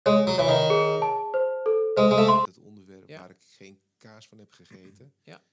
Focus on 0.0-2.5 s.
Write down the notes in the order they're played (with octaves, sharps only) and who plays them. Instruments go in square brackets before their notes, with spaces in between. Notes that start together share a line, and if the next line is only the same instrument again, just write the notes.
[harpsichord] G#3 [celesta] C#5
[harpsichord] F#3
[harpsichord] E3 [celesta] C#5
[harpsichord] D#3
[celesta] G#4
A5
C5
A4
[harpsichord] G#3 [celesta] C5
[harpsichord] G#3
A3
[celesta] C6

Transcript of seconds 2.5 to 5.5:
het onderwerp ja. waar ik geen kaas van heb gegeten. Ja,